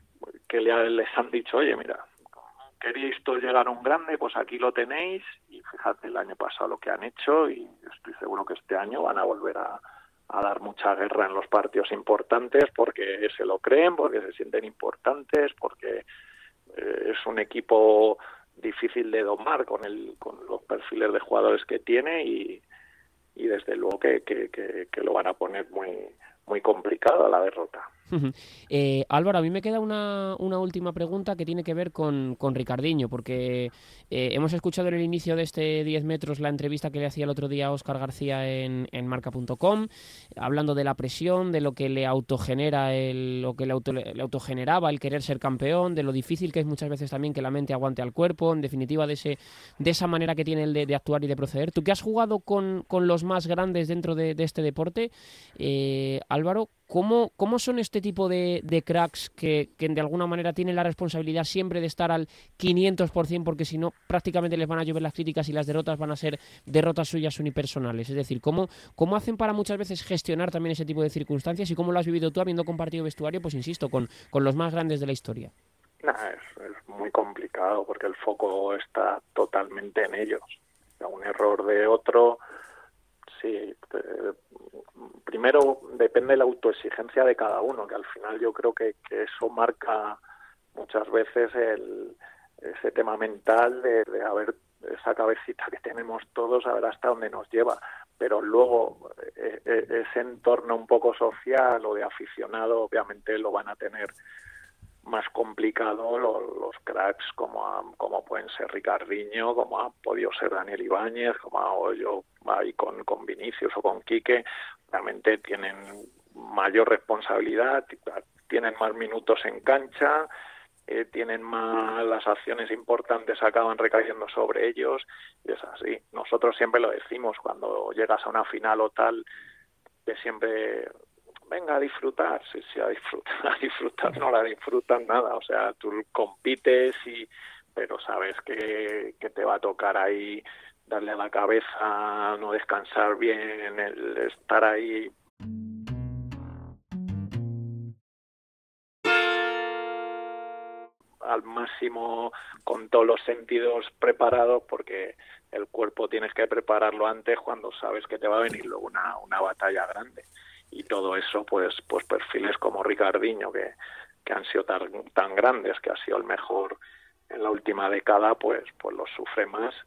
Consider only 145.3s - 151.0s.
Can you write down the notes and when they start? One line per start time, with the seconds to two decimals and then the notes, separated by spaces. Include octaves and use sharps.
145.40 G2 A3
145.87 C2 B2
146.31 E1 C#4
146.91 F#3
147.08 G2 D#3
147.31 A#2 C4
149.05 A#3 F4 A4